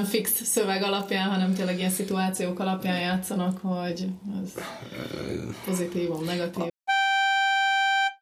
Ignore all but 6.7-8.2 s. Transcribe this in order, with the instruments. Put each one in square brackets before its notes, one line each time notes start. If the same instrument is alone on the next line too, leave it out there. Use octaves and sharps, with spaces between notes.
[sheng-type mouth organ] G5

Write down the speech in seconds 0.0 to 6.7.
fix szöveg alapján, hanem tényleg ilyen szituációk alapján játszanak, hogy ez pozitívum, negatívum.